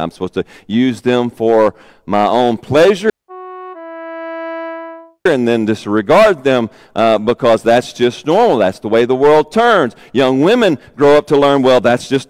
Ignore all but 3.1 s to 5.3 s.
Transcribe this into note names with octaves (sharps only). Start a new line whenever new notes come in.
F#4
E4